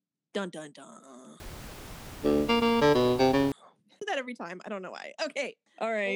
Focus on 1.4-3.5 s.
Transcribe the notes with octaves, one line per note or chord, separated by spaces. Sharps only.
D2
A#3
A#3
D3
B2
C3
C#3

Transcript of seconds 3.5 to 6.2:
Do that every time. I don't know why. Okay, All right.